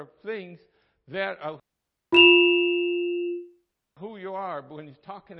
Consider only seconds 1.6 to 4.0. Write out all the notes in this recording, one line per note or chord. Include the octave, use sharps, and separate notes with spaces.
F4 E7 F7